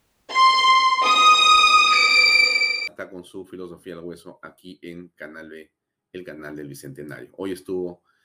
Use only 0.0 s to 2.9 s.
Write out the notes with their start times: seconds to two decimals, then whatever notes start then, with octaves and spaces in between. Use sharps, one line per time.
0.33 C6
1.06 D#6
1.95 D7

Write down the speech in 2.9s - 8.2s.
está con su Filosofía al Hueso aquí en Canal B, el canal del Bicentenario. Hoy estuvo